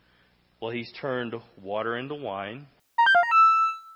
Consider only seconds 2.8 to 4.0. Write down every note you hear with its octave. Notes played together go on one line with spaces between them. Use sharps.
A#5
G6
F5
A#5
E6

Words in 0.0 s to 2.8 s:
Well, he's turned water into wine.